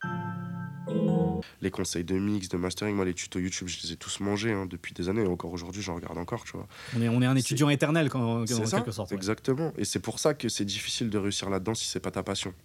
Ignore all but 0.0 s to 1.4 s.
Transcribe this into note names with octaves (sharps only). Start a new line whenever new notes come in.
A2 C#3 F3 A5 E6 G6
E3 G#3 A3 B4 C5
F2 F#3 A#4 F#5 G#5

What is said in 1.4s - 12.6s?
les conseils de mix, de mastering. Moi, les tutos YouTube, je les ai tous mangés hein, depuis des années. Et encore aujourd'hui, j'en regarde encore, tu vois. On est, on est un étudiant éternel quand, en ça, quelque sorte. ouais. exactement. Et c'est pour ça que c'est difficile de réussir là-dedans si c'est pas ta passion.